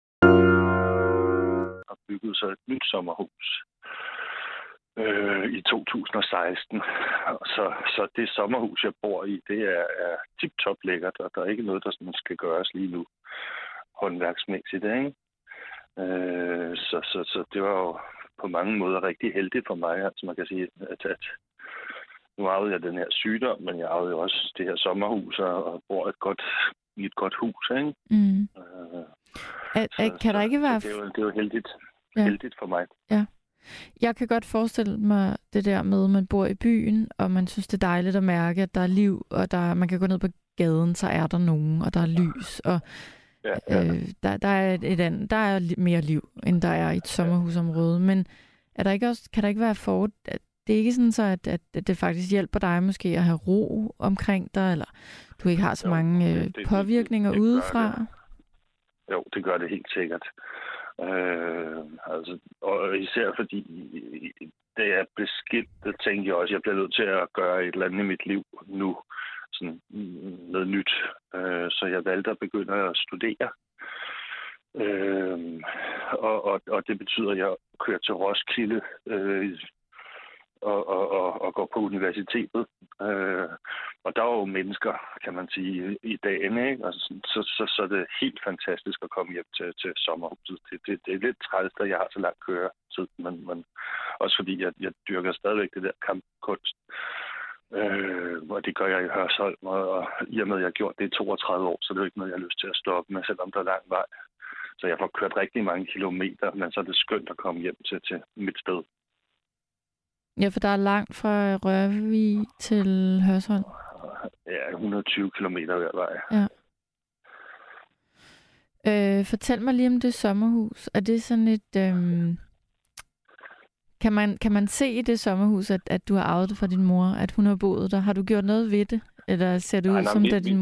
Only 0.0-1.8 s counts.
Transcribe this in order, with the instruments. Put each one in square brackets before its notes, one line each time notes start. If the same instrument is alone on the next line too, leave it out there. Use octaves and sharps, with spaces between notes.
[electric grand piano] F#2 F4 F6